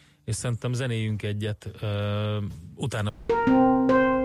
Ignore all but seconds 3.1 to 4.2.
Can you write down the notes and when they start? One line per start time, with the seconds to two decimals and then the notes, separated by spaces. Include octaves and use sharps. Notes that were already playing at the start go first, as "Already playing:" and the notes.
3.30 A#4
3.47 C4
3.89 C5